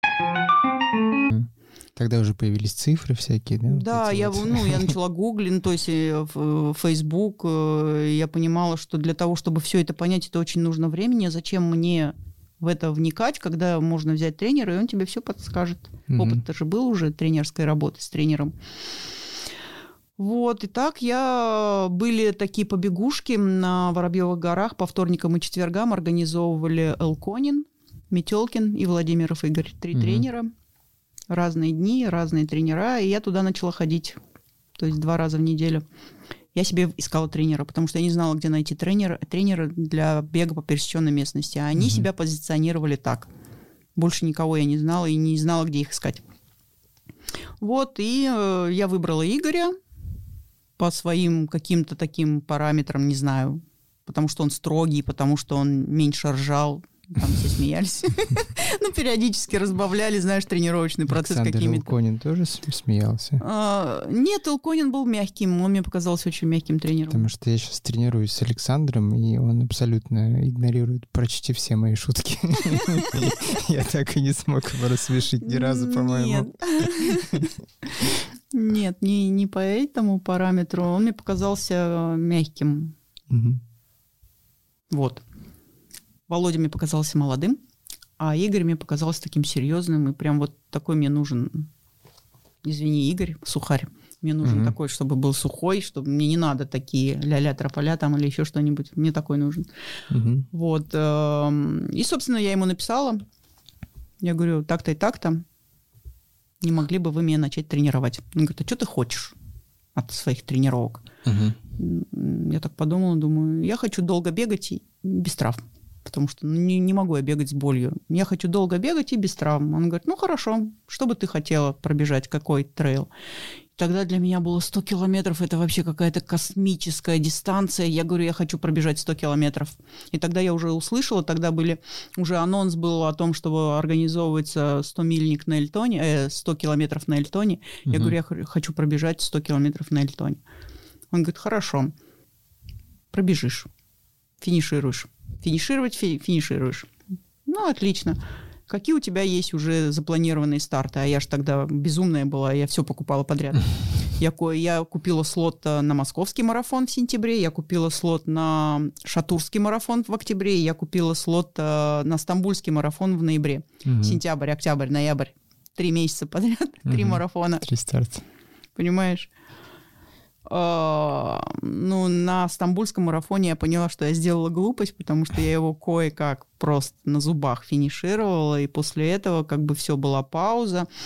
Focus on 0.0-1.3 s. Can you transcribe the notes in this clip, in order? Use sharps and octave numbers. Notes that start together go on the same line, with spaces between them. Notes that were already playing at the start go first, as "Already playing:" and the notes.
G#5
F3
F#5
D6
C4
A#5
A3
C#4